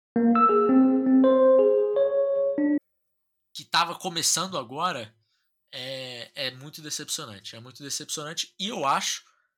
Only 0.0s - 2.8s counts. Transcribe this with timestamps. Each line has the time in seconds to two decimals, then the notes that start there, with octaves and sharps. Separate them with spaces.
0.16 A#3
0.35 E6
0.49 G#4
0.69 C4
1.07 C4
1.24 C5
1.59 G#4
1.96 C#5
2.58 D4